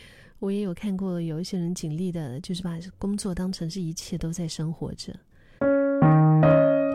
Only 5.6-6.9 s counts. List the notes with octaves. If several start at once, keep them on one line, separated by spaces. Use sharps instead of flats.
C#4
D#3
C#4 D#5